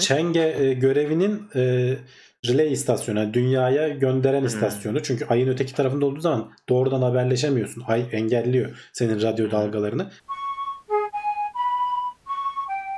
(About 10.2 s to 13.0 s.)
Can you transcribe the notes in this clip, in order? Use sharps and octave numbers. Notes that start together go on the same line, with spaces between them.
C#6
G#4
G#5
B5
C#6
G5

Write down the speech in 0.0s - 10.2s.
Çenge e, görevinin e, relay istasyonu, yani dünyaya gönderen istasyonu. Çünkü ayın öteki tarafında olduğu zaman doğrudan haberleşemiyorsun. Ay engelliyor senin radyo dalgalarını.